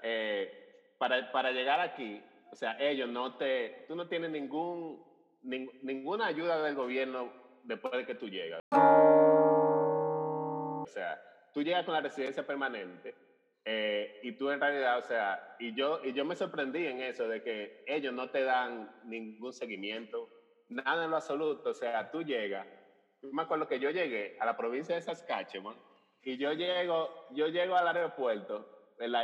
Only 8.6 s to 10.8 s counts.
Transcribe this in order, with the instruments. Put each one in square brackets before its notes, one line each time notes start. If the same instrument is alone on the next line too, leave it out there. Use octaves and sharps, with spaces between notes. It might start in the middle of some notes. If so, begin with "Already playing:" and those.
[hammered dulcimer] D#3 C#4 D4